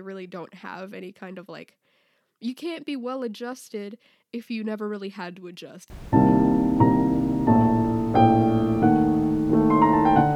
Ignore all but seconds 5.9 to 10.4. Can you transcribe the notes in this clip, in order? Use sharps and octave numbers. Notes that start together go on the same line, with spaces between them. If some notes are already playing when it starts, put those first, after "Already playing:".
C2 C3 D#3 G3 A#3 A5
C2 C3 D#3 G3 A#3 A#5
A#1 A2 A3 A5
A#1 A2 A3 G5
D#2 D#3 A3 F#5
D#2 D#3 A3
C6
A#5
A5
G5
D3 F#5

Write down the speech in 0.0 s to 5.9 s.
really don't have any kind of like you can't be well adjusted if you never really had to adjust.